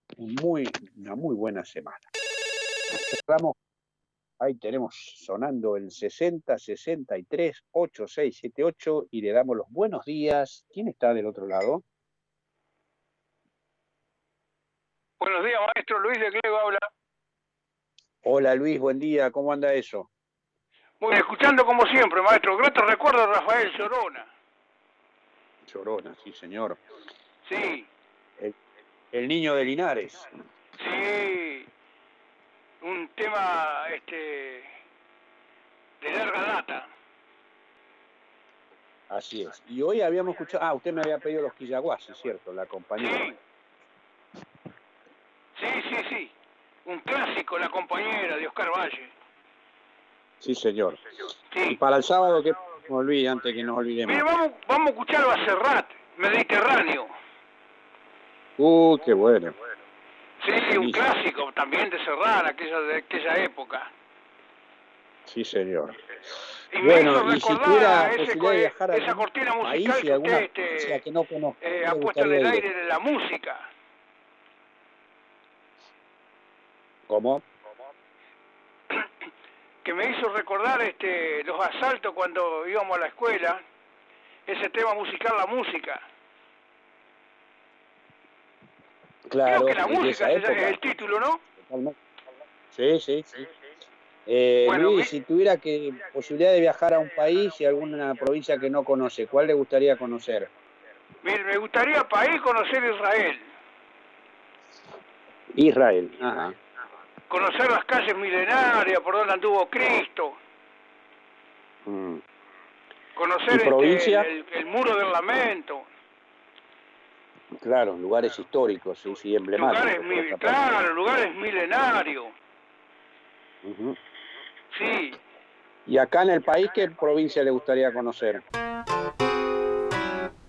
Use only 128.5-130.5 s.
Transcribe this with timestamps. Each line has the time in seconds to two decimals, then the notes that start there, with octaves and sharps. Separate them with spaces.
128.54 A#3
128.87 D3 F3 A4
129.20 C4 F#4 G#4 B4
129.91 F#3 G3 C#4 E4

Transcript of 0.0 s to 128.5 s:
muy, una muy buena semana. Cerramos Ahí tenemos sonando el 60 63 8678 y le damos los buenos días. ¿Quién está del otro lado? Buenos días, maestro Luis de Clego habla. Hola Luis, buen día, ¿cómo anda eso? Muy bien, escuchando como siempre, maestro. Grato recuerdo de Rafael Llorona. Llorona, sí, señor. Sí, El, el niño de Linares. sí. Un tema este de larga data. Así es. Y hoy habíamos escuchado, ah, usted me había pedido los Quillaguases, ¿cierto? La compañía. Sí, sí, sí. Un clásico, La compañera de Oscar Valle. Sí, señor. Y para el sábado, que no olvide, antes que nos olvidemos. Mire, vamos, vamos a escucharlo a Serrat, Mediterráneo. Uh, qué bueno. Sí, un clásico también de Serrat, aquella, de aquella época. Sí, señor. Y me Bueno, hizo y si ese posibilidad de viajar a esa cortina musical que alguna usted este, que no eh, ¿qué ha puesto en el ir? aire de la música. ¿Cómo? Que me hizo recordar este los asaltos cuando íbamos a la escuela, ese tema musical, la música. Claro, Creo que la música esa es el título, ¿no? Totalmente. Sí, sí, sí. Eh, Bueno, Luis, si tuviera que posibilidad de viajar a un país y alguna provincia que no conoce, ¿cuál le gustaría conocer? Mire, me gustaría país conocer Israel, Israel. Ajá. Conocer las calles milenarias por donde anduvo Cristo, Mm. conocer ¿Y este, el, el muro del lamento, Claro, lugares históricos, sí, sí, emblemáticos. lugares, claro, lugares milenarios, sí. ¿Y acá en el país qué provincia le gustaría conocer?